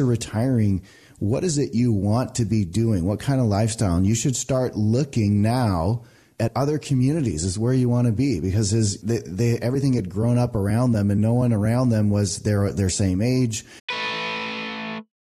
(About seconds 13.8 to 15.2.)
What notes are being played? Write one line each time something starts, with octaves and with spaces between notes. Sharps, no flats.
A3 B4